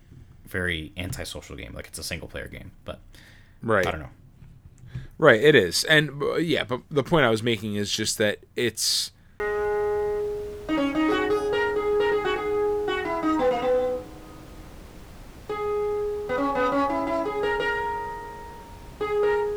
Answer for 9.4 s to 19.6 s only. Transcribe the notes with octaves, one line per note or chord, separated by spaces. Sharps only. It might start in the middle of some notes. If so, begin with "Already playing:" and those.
Already playing: G#3
D#4
C#4
D#4
G#4
F#4
G#4
A#4
G#4
A#4
G#4
F#4
G#4
F#4
E4
D#4
B3
A#3
B3
G#4
B3
C#4
B3
C#4
E4
E4
G#4
A#4
A#4
G#4
A#4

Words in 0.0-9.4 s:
very antisocial game. Like it's a single player game. But Right. I don't know. Right, it is. And uh, yeah, but the point I was making is just that it's